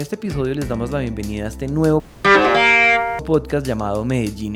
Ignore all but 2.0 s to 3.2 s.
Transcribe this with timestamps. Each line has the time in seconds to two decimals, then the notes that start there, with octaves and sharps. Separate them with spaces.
2.25 G3
2.34 G#2
2.44 A#2
2.54 A#3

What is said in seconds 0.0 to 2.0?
este episodio les damos la bienvenida a este nuevo